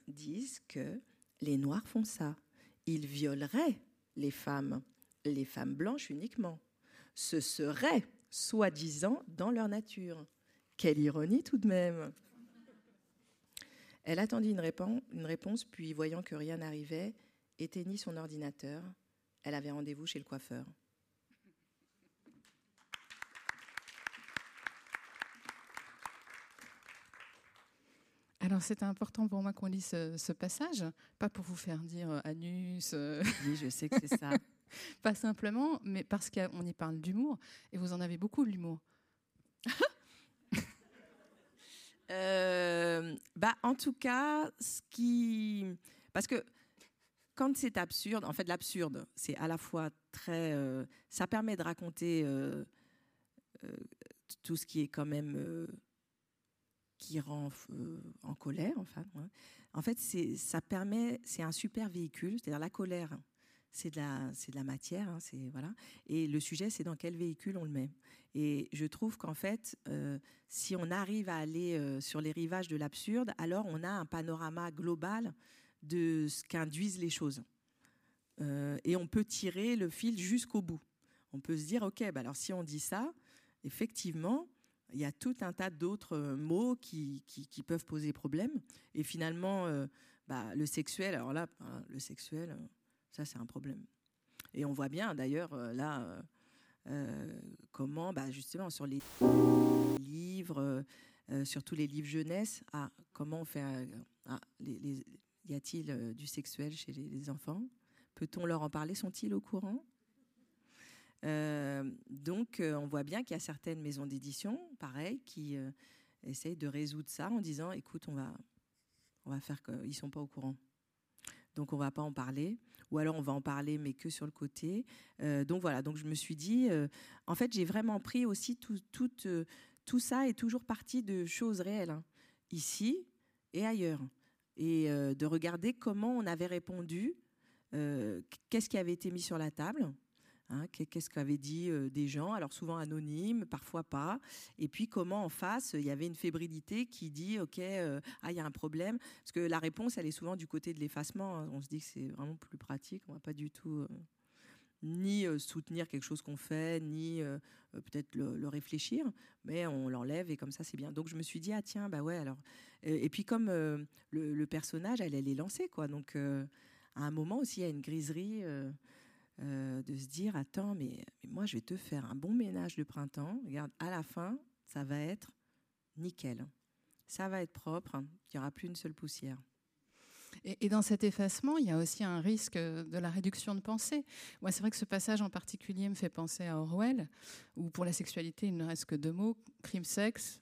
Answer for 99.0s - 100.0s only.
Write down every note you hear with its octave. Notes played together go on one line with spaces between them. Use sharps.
B2 C#4 D#4 G4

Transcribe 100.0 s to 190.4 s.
livres, surtout les livres jeunesse, ah, comment on fait. Ah, y a-t-il du sexuel chez les, enfants? Peut-on leur en parler? Sont-ils au courant? Donc, on voit bien qu'il y a certaines maisons d'édition, pareil, qui essayent de résoudre ça en disant, écoute, on va, on va faire qu'ils ne sont pas au courant donc on va pas en parler, ou alors on va en parler mais que sur le côté. Euh, donc voilà, donc je me suis dit, euh, en fait j'ai vraiment pris aussi tout, tout, euh, tout ça est toujours parti de choses réelles, hein, ici et ailleurs, et de regarder comment on avait répondu, qu'est-ce qui avait été mis sur la table, Hein, qu'est-ce qu'avaient dit euh, des gens, alors souvent anonymes, parfois pas. Et puis comment en face, il y avait une fébrilité qui dit, OK, euh, ah, il y a un problème. Parce que la réponse, elle est souvent du côté de l'effacement. Hein. On se dit que c'est vraiment plus pratique. On va pas du tout euh, ni soutenir quelque chose qu'on fait, ni peut-être le, réfléchir, mais on l'enlève et comme ça c'est bien. Donc je me suis dit ah tiens bah ouais alors et puis comme le, personnage elle elle est lancée quoi donc à un moment aussi il y a une griserie euh, de se dire attends, mais, moi je vais te faire un bon ménage de printemps. Regarde, à la fin, ça va être nickel. Ça va être propre. Il n'y aura plus une seule poussière. Et, dans cet effacement, il y a aussi un risque de la réduction de pensée. Moi, c'est vrai que ce passage en particulier me fait penser à Orwell, où pour la sexualité, il ne reste que deux mots crime, sexe,